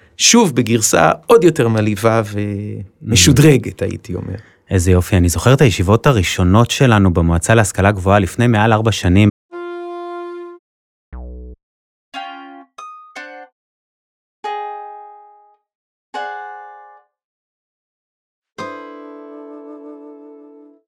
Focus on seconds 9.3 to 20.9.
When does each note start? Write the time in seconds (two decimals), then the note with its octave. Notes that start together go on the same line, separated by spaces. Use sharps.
9.52 F4
11.13 B1
12.14 C#4 F4 G5
12.78 D#6
13.16 D4 C5 F#5
14.44 G#4 D#5 G5
16.14 G#4 C5 D5 F#5
18.58 D4 E4 A4 B4 C5 D#6